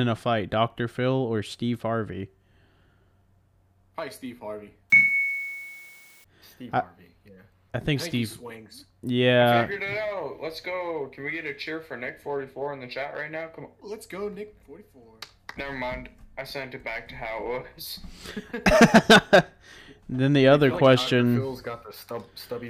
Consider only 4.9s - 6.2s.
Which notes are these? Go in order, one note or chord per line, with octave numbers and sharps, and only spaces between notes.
C#7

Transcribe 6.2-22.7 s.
Steve I- Harvey. Yeah. I I think think Steve. swings. Yeah, Figured it out. Let's go. Can we get a cheer for Nick forty four in the chat right now? Come on. Let's go, Nick. Forty-four. Never mind. I sent it back to how it was. then the other I like Dr. question. Phil's got the stub, stubby